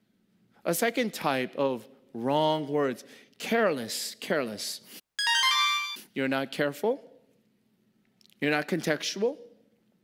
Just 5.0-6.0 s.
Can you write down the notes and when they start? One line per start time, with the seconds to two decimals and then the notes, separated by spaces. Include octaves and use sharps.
5.19 G#6
5.27 A#5
5.35 G6
5.43 C6
5.51 D6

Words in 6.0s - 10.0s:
You're not careful, you're not contextual,